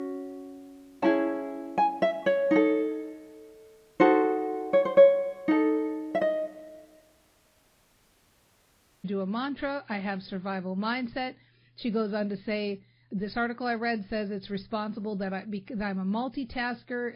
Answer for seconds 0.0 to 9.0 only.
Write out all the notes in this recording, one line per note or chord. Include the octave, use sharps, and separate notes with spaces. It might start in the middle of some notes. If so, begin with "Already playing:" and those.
Already playing: C#4 F#4
C#4 E4 G#4 A5
G#5
E5
C#5
D#4 A4
D#4 F#4 A4 C5
C#5
C5
C#5
D#4 A4
E5
D#5